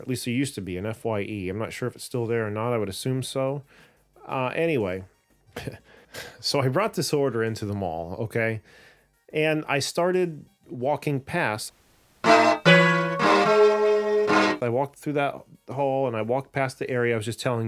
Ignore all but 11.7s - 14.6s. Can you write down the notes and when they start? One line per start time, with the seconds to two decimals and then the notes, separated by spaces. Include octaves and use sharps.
12.24 A2 A3 D#4
12.65 E3 B4 C#5
13.19 G2 G3 A#3
13.46 G#3
14.27 G2 B2